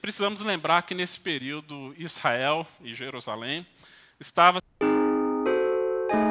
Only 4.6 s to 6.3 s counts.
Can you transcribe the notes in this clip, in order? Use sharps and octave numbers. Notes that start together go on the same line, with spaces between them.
C4 D#4 G#4
F#4 A4 C5
A3 D#4 G#4 D#5 G#5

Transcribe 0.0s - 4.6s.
precisamos lembrar que nesse período Israel e Jerusalém estava